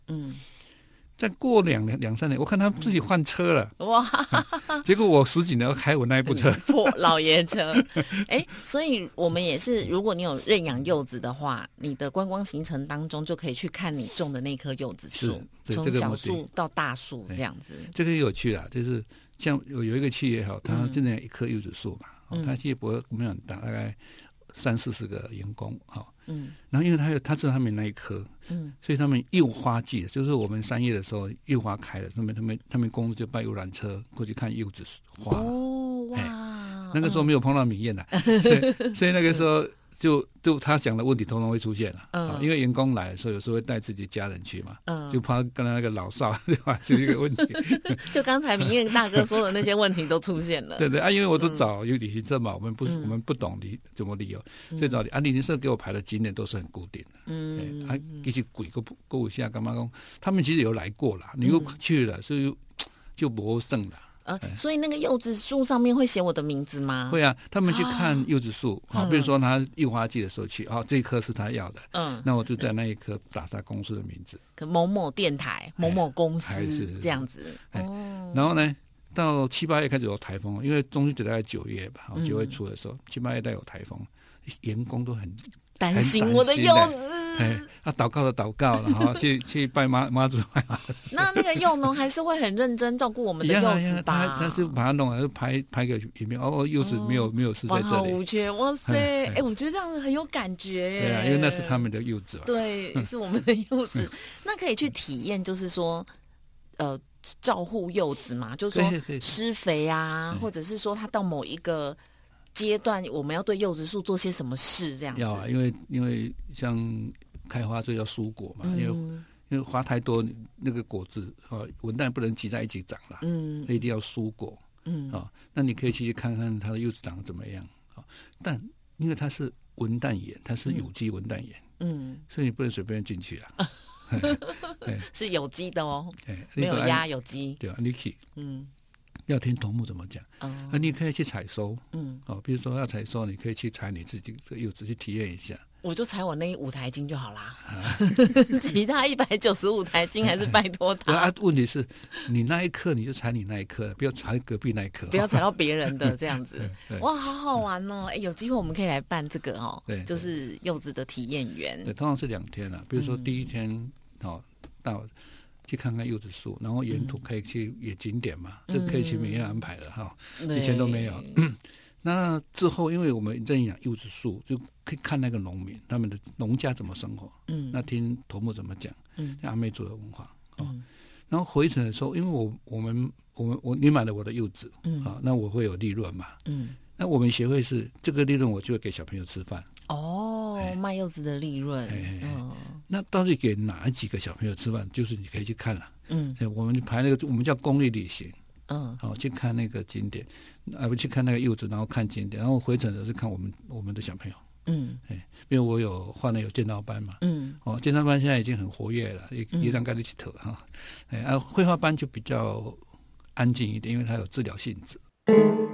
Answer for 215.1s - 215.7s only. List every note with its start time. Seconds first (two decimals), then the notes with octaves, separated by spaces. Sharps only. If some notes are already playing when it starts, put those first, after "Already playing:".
215.28 A3
215.33 G#3
215.37 D#3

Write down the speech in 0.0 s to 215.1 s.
嗯。再过两年两三年，我看他自己换车了哇！结果我十几年开我那一部车， 破老爷车。哎，所以我们也是，如果你有认养柚子的话，你的观光行程当中就可以去看你种的那棵柚子树，从小树到大树这样子。这个有趣啊，就是像有有一个企业哈，他真的一棵柚子树嘛，它企业不会没有很大，大概。三四十个员工，哈，嗯，然后因为他有他知道他们那一棵，嗯，所以他们柚花季，就是我们三月的时候，柚花开了，他们他们他们公司就派游览车过去看柚子花，哦哇，那个时候没有碰到米燕的，所以所以那个时候。就就他想的问题，通通会出现了。嗯，因为员工来的时候，有时候会带自己家人去嘛。嗯，就怕跟他那个老少 对吧，是一个问题。就刚才明艳大哥说的那些问题都出现了。对对啊，因为我都找有旅行社嘛，我们不我们不懂理怎么理由，最早啊旅行社给我排的景点都是很固定的。嗯，啊，一些鬼个过一下干嘛讲？他们其实有来过了，你又去了，所以就不胜了。呃，所以那个柚子树上面会写我的名字吗？会啊，他们去看柚子树，好，比如说他樱花季的时候去，啊，这一棵是他要的，嗯，那我就在那一棵打他公司的名字，某某电台、某某公司是这样子。哦，然后呢，到七八月开始有台风，因为中秋节大概九月吧，九月初的时候，七八月带有台风，员工都很。担心我的柚子，哎，他祷告的祷告，然后 去去拜妈妈祖拜。那那个幼农还是会很认真照顾我们的柚子吧？他是把它弄还是，拍拍个影片，哦，柚子没有没有事在这里，完好无缺。哇塞，哎，我觉得这样子很有感觉。对啊，因为那是他们的柚子。对， 是我们的柚子。那可以去体验，就是说，呃，照护柚子嘛，就是说施肥啊，或者是说他到某一个。阶段我们要对柚子树做些什么事？这样要啊，因为因为像开花就要蔬果嘛，因为因为花太多，那个果子啊，文旦不能挤在一起长了，嗯，一定要蔬果，嗯。啊，那你可以去看看它的柚子长得怎么样啊？但因为它是文旦园，它是有机文旦园，嗯，所以你不能随便进去啊，是有机的哦，没有压有机，对啊，，Niki，，嗯。要听头目怎么讲，那你可以去采收，嗯，哦，比如说要采收，你可以去采你自己的柚子去体验一下。我就采我那五台金就好啦，其他一百九十五台金还是拜托他。啊，问题是，你那一刻你就采你那一刻，不要采隔壁那一刻，不要采到别人的 这样子。哇，好好玩哦！哎，有机会我们可以来办这个哦，对，就是柚子的体验园。对，通常是两天啊，比如说第一天哦到。去看看柚子树，然后沿途可以去野景点嘛，这可以去每月安排的哈，以前都没有。那之后，因为我们认养柚子树，就可以看那个农民他们的农家怎么生活。嗯，那听头目怎么讲，嗯，阿妹族的文化。嗯，然后回程的时候，因为我我们我们我你买了我的柚子，嗯，好，那我会有利润嘛。嗯，那我们协会是这个利润，我就会给小朋友吃饭。哦，卖柚子的利润。嗯。那到底给哪几个小朋友吃饭？就是你可以去看了。嗯，我们排那个，我们叫公益旅行。嗯，好，去看那个景点，啊，不去看那个柚子，然后看景点，然后回程的是看我们我们的小朋友。嗯，哎，因为我有换了有剑道班嘛。嗯，哦，剑道班现在已经很活跃了，一一两个一起投哈。哎，啊，绘画班就比较安静一点，因为它有治疗性质。